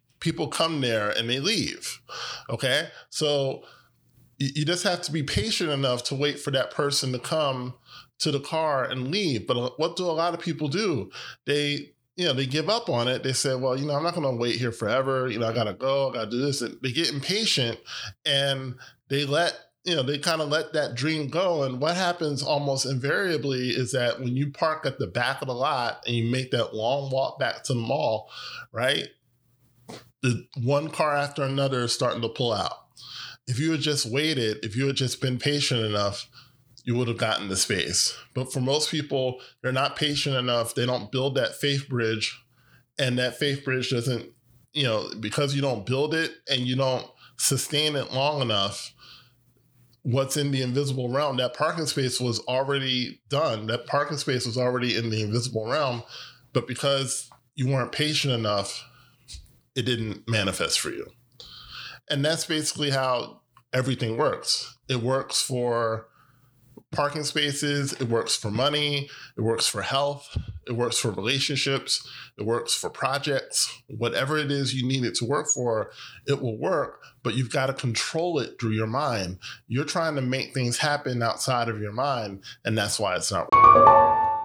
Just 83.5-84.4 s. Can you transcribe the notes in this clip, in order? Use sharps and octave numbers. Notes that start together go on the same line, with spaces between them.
C#6
D6
C#5
A5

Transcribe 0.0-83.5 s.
People come there and they leave. Okay. So you just have to be patient enough to wait for that person to come to the car and leave. But uh, what do a lot of people do? They you know, they give up on it. They say, well, you know, I'm not going to wait here forever. You know, I got to go. I got to do this. And they get impatient and they let you know, they kind of let that dream go. And what happens almost invariably is that when you park at the back of the lot and you make that long walk back to the mall, right? The one car after another is starting to pull out. If you had just waited, if you had just been patient enough, you would have gotten the space. But for most people, they're not patient enough. They don't build that faith bridge. And that faith bridge doesn't, you know, because you don't build it and you don't sustain it long enough, what's in the invisible realm, that parking space was already done. That parking space was already in the invisible realm. But because you weren't patient enough, it didn't manifest for you. And that's basically how everything works. It works for parking spaces, it works for money, it works for health, it works for relationships, it works for projects. Whatever it is you need it to work for, it will work, but you've got to control it through your mind. You're trying to make things happen outside of your mind, and that's why it's not